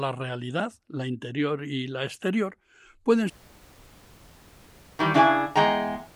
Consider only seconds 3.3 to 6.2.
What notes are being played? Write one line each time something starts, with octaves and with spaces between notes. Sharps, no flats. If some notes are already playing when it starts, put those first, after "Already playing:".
D#3 E3 G3
C#3 D4 E4 G#4 C#5 G#5
E2 G#3 G5 A#5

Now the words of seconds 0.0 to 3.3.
la realidad, la interior y la exterior, pueden